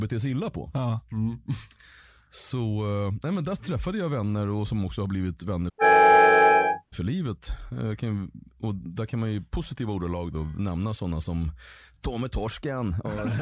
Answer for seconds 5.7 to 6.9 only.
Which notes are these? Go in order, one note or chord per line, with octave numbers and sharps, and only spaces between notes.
F#2 E3 A4 G5 G#5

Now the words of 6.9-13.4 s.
för livet. Eh, kan, och där kan man ju i positiva ordalag då nämna sådana som Tommy Torsken. Och,